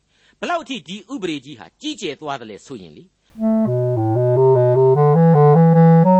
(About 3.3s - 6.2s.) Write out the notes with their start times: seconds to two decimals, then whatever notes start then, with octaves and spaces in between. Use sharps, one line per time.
3.38 A3
3.66 B2
3.97 A2
4.16 B2
4.36 C3
4.55 B2
4.75 C3
4.95 D3
5.15 E3
5.34 D3
5.55 E3
5.74 E3
6.04 F#3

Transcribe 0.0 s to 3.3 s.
ဘလောက်အထိဒီဥပဒေကြီးဟာကြီးကျယ်သွားတယ်လဲဆိုရင်လေ